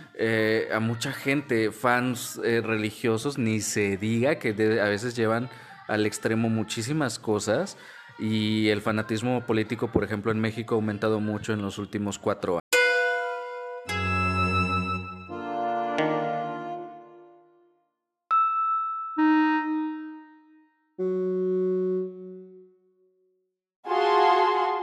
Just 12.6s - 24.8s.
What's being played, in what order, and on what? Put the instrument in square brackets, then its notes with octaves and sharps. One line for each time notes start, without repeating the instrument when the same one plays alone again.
[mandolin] B4 F5
[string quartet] F#2 E6 [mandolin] G#4
[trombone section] D3 A#3 D4 [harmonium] F4
[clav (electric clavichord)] D#3
[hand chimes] E6
[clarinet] D#4
[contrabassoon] F#3
[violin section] F4 F#4 G#4 A5 C6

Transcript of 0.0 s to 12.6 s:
eh, a mucha gente, fans eh, religiosos, ni se diga que a veces llevan al extremo muchísimas cosas. Y el fanatismo político, por ejemplo, en México ha aumentado mucho en los últimos cuatro